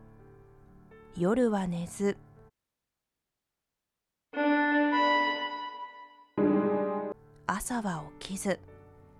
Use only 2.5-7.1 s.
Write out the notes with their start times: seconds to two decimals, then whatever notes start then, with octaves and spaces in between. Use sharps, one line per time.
4.34 D4
4.93 B5
6.37 G3 G#3 D4 D#4 G#4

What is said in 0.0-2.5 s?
夜は寝ず